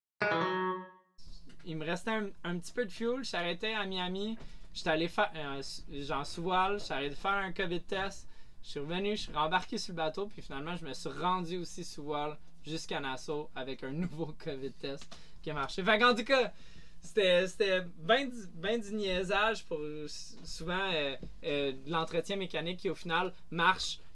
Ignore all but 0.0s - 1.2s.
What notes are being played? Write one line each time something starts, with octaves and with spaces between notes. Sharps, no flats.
G#3
E3
F#3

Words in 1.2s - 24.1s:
il me restait un, petit peu de fuel. Je s'arrêtais à Miami. J'étais allé faire, euh, sous voile, j'étais allé faire un COVID test. Je suis revenu, je suis rembarqué sur le bateau, puis finalement, je me suis rendu aussi sous voile jusqu'à Nassau avec un nouveau COVID test qui a marché. Fait qu'en tout cas, c'était ben, du- niaisage pour souvent euh, euh, l'entretien mécanique qui au final marche